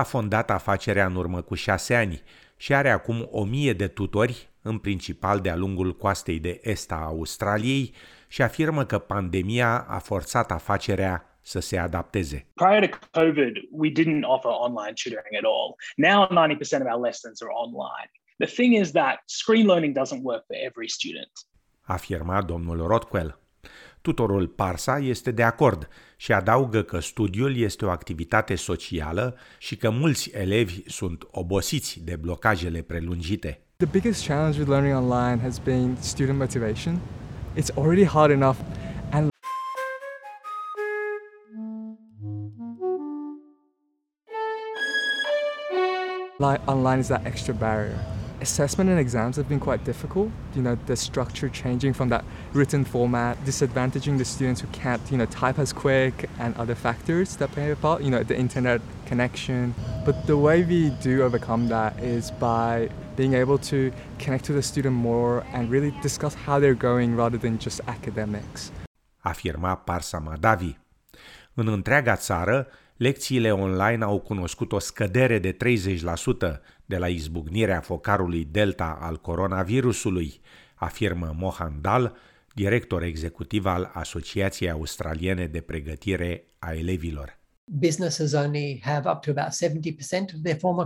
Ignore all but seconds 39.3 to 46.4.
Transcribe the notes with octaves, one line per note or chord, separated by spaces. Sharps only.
C6
C5
C#5
G#5
D#6
G#4
A3
G#2
A#3
F#4
D4
A4
G#6
D5
F#4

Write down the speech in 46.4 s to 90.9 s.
li- online is that extra barrier. Assessment and exams have been quite difficult. You know, the structure changing from that written format, disadvantaging the students who can't, you know, type as quick, and other factors that play a part. You know, the internet connection. But the way we do overcome that is by being able to connect to the student more and really discuss how they're going rather than just academics. afirma Parsa Madavi. În întreaga țară, lecțiile online au cunoscut o scădere de 30% de la izbucnirea focarului Delta al coronavirusului, afirmă Mohan Dal, director executiv al Asociației Australiene de Pregătire a Elevilor. Businesses only have up to about 70% of their former